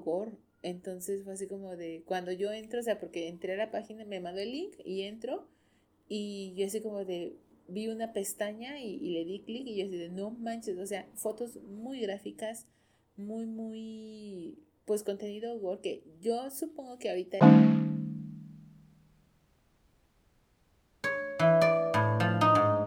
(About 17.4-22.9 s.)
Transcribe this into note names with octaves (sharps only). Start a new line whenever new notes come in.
D#3 G3 A3 C#4 D#4
C#5
E3
D5
A2
F3
D#4
G#2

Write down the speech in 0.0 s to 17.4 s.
gore. Entonces fue así como de, cuando yo entro, o sea, porque entré a la página, me mandó el link y entro y yo así como de, vi una pestaña y, y le di clic y yo así de, no manches, o sea, fotos muy gráficas, muy, muy pues contenido gore, que yo supongo que ahorita